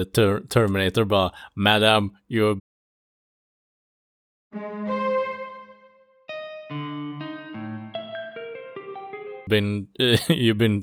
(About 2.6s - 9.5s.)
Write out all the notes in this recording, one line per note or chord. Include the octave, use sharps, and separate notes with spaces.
G#3
C5
D#5
D3
D#4
A2
E5
G6
A#4
C5
G4
G5
G#4
C5